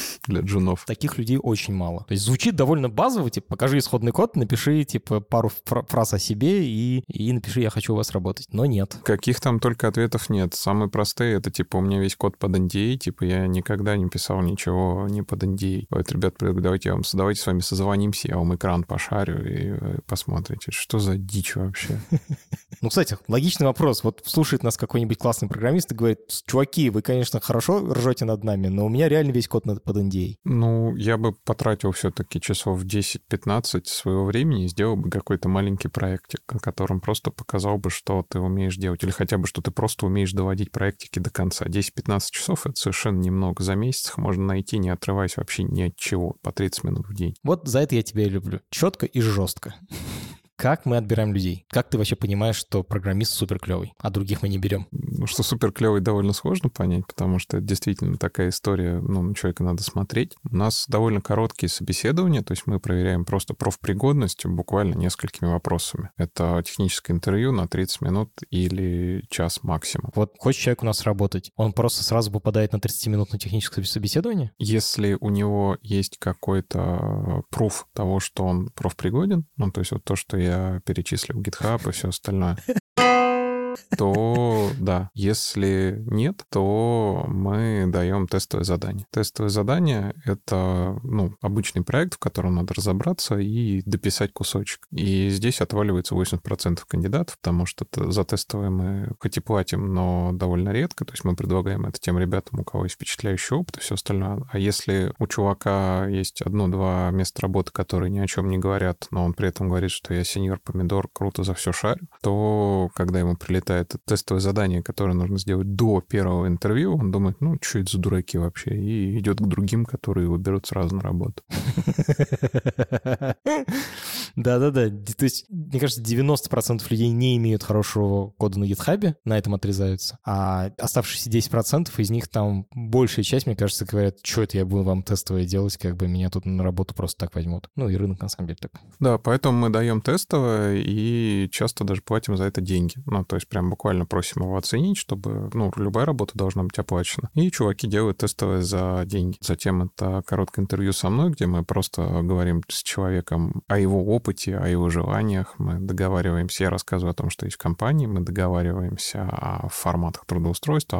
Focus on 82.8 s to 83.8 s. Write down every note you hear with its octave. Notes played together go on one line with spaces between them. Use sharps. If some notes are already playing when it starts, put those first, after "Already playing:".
B3 C5 B5